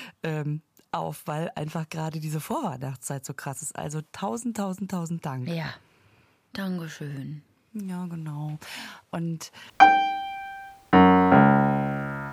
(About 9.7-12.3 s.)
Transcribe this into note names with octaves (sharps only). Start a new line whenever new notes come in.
G5
F#2
C#2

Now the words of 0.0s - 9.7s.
ähm, auf, weil einfach gerade diese Vorweihnachtszeit so krass ist. Also tausend, tausend, tausend Dank. Ja. Dankeschön. Ja, genau. Und